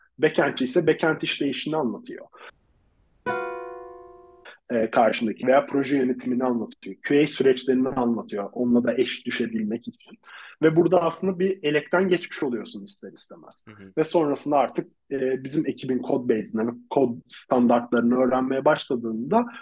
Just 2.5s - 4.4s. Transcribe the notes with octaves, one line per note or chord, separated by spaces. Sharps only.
F4 F#4 B4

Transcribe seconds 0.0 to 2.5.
Backend'ci ise backend işleyişini anlatıyor